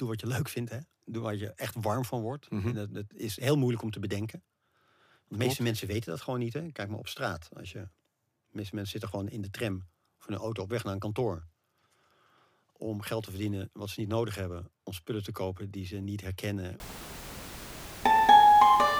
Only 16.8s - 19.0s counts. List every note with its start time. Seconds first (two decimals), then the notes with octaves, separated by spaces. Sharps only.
18.05 A5
18.29 G#5
18.61 C6
18.80 D5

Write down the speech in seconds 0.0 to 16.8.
Doe wat je leuk vindt. Hè? Doe waar je echt warm van wordt. Dat, dat is heel moeilijk om te bedenken. De meeste mensen weten dat gewoon niet. Hè? Kijk maar op straat. Als je, de meeste mensen zitten gewoon in de tram of in een auto op weg naar een kantoor. Om geld te verdienen wat ze niet nodig hebben. Om spullen te kopen die ze niet herkennen.